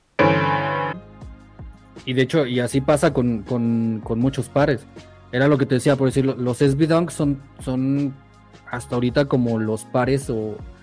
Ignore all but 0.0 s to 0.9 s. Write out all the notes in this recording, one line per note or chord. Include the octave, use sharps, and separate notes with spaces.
G2 D3 E3 C#4 C5 D7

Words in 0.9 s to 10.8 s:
Y de hecho, y así pasa con, con, con muchos pares. Era lo que te decía, por decirlo, los SB Dunk son, son hasta ahorita como los pares o